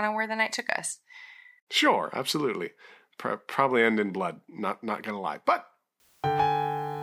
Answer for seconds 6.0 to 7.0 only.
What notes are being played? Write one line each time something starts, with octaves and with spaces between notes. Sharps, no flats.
D3 G5
G#5